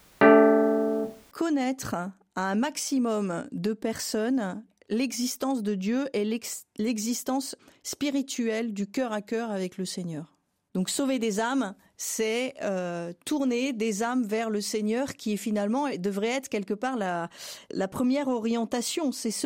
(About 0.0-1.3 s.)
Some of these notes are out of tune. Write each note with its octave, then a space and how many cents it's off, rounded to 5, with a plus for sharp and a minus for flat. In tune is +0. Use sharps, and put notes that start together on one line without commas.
A3 +0 D4 -35 G4 +0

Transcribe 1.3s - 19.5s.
connaître à un maximum de personnes l'existence de Dieu et l'existence spirituelle du cœur à cœur avec le Seigneur. Donc sauver des âmes, c'est euh, tourner des âmes vers le Seigneur, qui finalement devrait être quelque part la, la première orientation. C'est ce